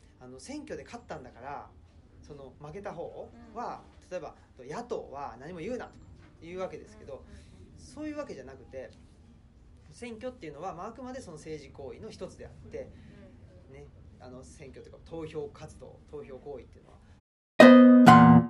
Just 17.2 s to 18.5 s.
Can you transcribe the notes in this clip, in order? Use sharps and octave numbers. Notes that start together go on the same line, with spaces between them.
B3 C5 D#5
E2 A#2 F#5 C6